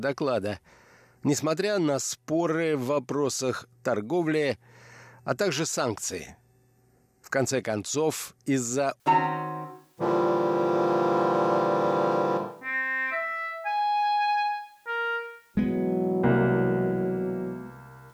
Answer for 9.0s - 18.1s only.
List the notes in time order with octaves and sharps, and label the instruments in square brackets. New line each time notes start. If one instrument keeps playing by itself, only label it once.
[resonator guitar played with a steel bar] D#3 C4 C#4 F#4 A#5
[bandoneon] A#2 D3 E3 F3 G3
[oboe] C4
E5
G#5
A#4
[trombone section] B2 E3 F#3 [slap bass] G#3 B3
[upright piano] C2 A#3